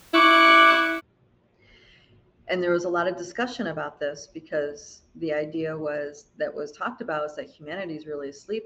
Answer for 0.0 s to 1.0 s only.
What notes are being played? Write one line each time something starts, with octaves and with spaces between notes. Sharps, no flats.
E4 C#6 D6 F#6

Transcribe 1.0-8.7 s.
And there was a lot of discussion about this because the idea was that was talked about is that humanity is really asleep.